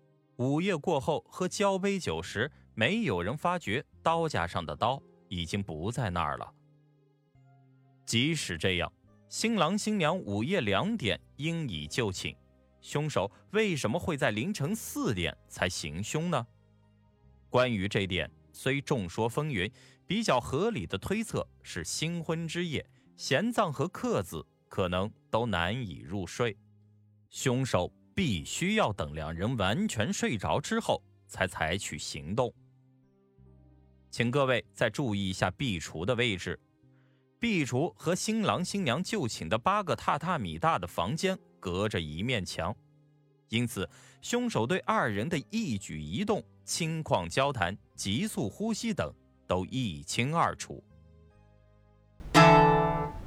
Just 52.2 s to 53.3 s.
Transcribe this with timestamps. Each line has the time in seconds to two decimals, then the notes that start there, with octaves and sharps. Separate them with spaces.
52.35 D3 E3 A4 E5 G#5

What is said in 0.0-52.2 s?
午夜过后喝交杯酒时，没有人发觉刀架上的刀已经不在那儿了。即使这样，新郎新娘午夜两点应已就寝，凶手为什么会在凌晨四点才行凶呢？关于这点，虽众说纷纭，比较合理的推测是新婚之夜，贤藏和克子可能都难以入睡，凶手必须要等两人完全睡着之后才采取行动。请各位再注意一下壁橱的位置。壁橱和新郎新娘就寝的八个榻榻米大的房间隔着一面墙，因此凶手对二人的一举一动、轻狂交谈、急速呼吸等都一清二楚。